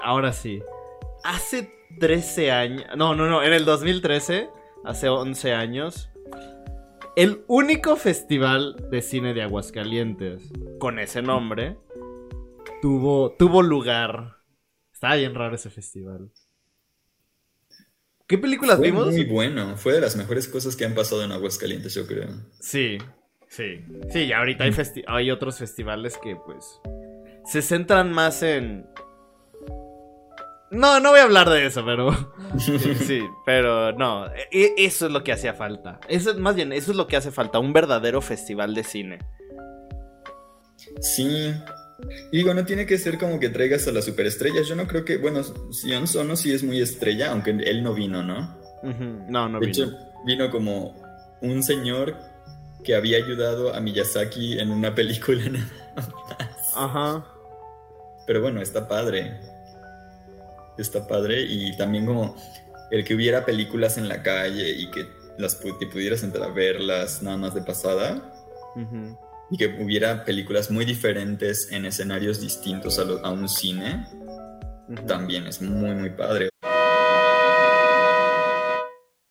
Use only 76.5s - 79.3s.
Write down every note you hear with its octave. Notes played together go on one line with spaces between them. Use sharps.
B4 D#5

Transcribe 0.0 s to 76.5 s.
Ahora sí. Hace 13 años. No, no, no. En el 2013, hace 11 años. El único festival de cine de Aguascalientes con ese nombre tuvo, tuvo lugar. Estaba bien raro ese festival. ¿Qué películas Fue vimos? muy bueno, fue de las mejores cosas que han pasado en Aguascalientes, yo creo. Sí, sí. Sí, y ahorita hay, festi- hay otros festivales que pues se centran más en... No, no voy a hablar de eso, pero... Sí, pero no, e- eso es lo que hacía falta. Eso es, más bien, eso es lo que hace falta, un verdadero festival de cine. Sí. Y digo, no tiene que ser como que traigas a las superestrellas. Yo no creo que, bueno, Sion Sono sí es muy estrella, aunque él no vino, ¿no? Ujú, No, no De vino. hecho, vino como un señor que había ayudado a Miyazaki en una película Ajá. Pero bueno, está padre. Está padre y también como el que hubiera películas en la calle y que las pudieras entrar a verlas nada más de pasada. Y que hubiera películas muy diferentes en escenarios distintos a, un cine. También es muy, muy padre.